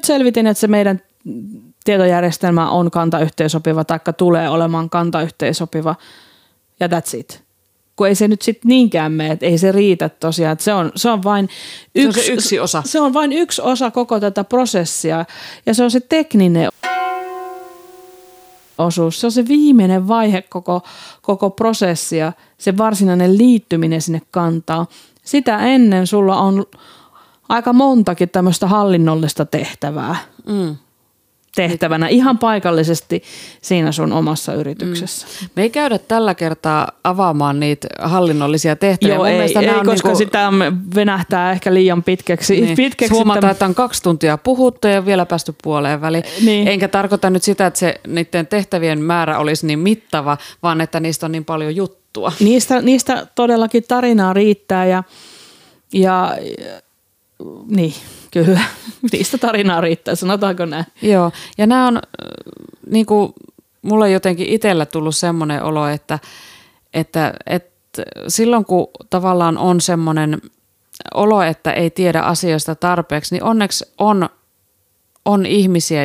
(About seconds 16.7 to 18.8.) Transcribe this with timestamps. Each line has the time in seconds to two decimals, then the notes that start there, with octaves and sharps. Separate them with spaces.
16.83 F4 F#4 C5 F#5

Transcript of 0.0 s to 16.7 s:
selvitin, että se meidän tietojärjestelmä on kantayhteensopiva, taikka tulee olemaan kantayhteensopiva, ja that's it kun ei se nyt sitten niinkään mene, että ei se riitä tosiaan. Että se, on, se on vain yksi, se on se yksi osa. Se on vain yksi osa koko tätä prosessia ja se on se tekninen